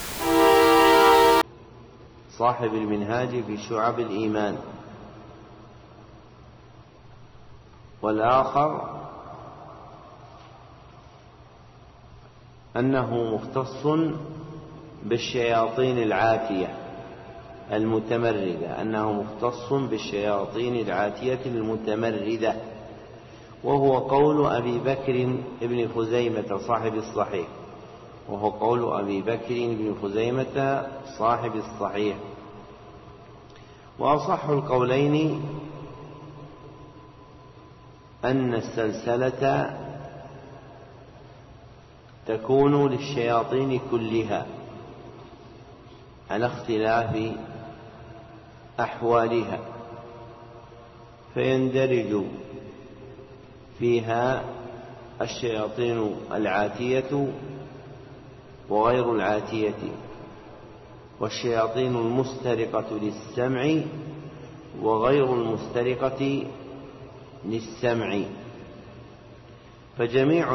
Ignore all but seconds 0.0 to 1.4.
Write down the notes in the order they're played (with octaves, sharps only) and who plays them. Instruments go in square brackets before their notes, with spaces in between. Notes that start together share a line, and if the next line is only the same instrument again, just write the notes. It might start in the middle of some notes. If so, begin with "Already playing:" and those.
[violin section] E4 G4 A#4